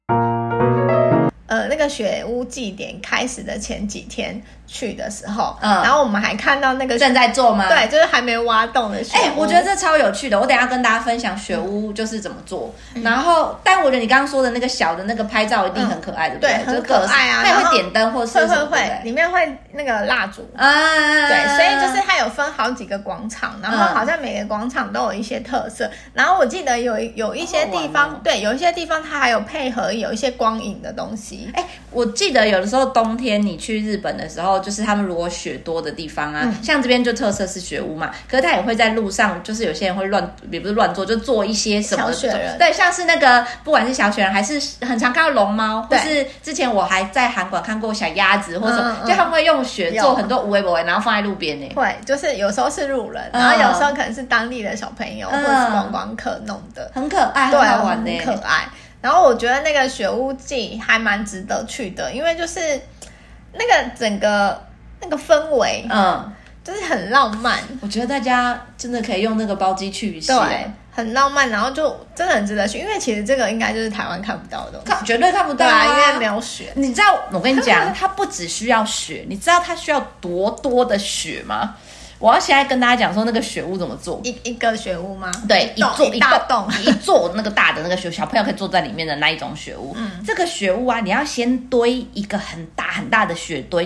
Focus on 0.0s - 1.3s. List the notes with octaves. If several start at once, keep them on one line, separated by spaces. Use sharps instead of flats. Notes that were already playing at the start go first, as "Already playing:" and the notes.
A#2 A#3 A#4
A#4
B2 A#3 B4
C#5
E5
D#5
C#3 E3 A#3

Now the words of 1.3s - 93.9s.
呃那个雪屋祭典开始的前几天。去的时候，嗯，然后我们还看到那个正在做吗？对，就是还没挖洞的雪屋。哎、欸，我觉得这超有趣的，我等一下跟大家分享雪屋就是怎么做。嗯、然后，但我觉得你刚刚说的那个小的那个拍照一定很可爱的，对？很可爱啊。它也会点灯或是会会会，里面会那个蜡烛啊。对，所以就是它有分好几个广场，然后好像每个广场都有一些特色。然后我记得有有一些地方，哦、对，有一些地方它还有配合有一些光影的东西。哎、欸，我记得有的时候冬天你去日本的时候。就是他们如果雪多的地方啊，嗯、像这边就特色是雪屋嘛，可是他也会在路上，就是有些人会乱，也不是乱做，就做一些什么小雪人，对，像是那个不管是小雪人还是很常看到龙猫，或是之前我还在韩国看过小鸭子，或者什么，嗯嗯、就他们会用雪做很多无为不为，然后放在路边呢。会，就是有时候是路人，然后有时候可能是当地的小朋友、嗯、或者是观光客弄的，很可爱，对，很可爱。然后我觉得那个雪屋祭还蛮值得去的，因为就是那个整个。那个氛围，嗯，就是很浪漫。我觉得大家真的可以用那个包机去一下，对，很浪漫，然后就真的很值得去。因为其实这个应该就是台湾看不到的东西，看绝对看不到啊，因为没有雪。你知道我跟你讲， 它不只需要雪，你知道它需要多多的雪吗？我要现在跟大家讲说那个雪屋怎么做，一一个雪屋吗？对，一座一大洞，一座那个大的那个雪，小朋友可以坐在里面的那一种雪屋。嗯，这个雪屋啊，你要先堆一个很大很大的雪堆。